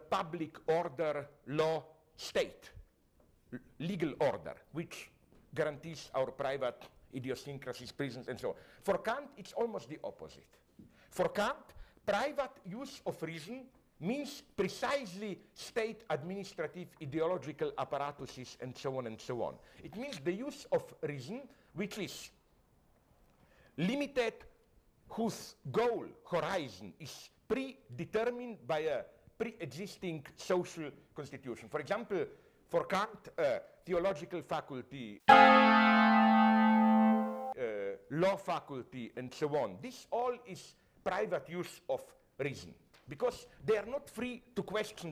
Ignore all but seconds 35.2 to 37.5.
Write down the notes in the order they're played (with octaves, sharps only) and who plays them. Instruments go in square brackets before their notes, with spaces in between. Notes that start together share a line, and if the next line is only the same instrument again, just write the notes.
[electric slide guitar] A3 [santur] C4 F5 [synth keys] G#5 D#6